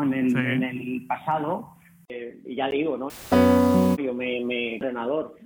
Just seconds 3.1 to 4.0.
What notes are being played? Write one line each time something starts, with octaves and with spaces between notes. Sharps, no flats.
F#2 B3 C#4
F#3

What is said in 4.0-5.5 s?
Yo me, me entrenador.